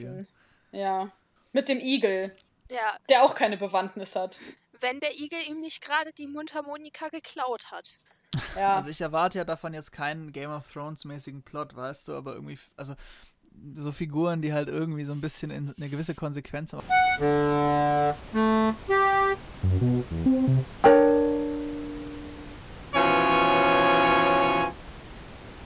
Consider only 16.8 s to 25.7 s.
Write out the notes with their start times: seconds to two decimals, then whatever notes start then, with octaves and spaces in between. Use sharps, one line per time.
16.90 F#5
17.20 D3
18.34 A3
18.90 G4
19.63 F#2
19.81 B2
20.11 E2
20.26 C4
20.47 C3
20.84 D4 A#4 C#5 G5
22.95 B2 E3 F3 C#4 C#5 G#5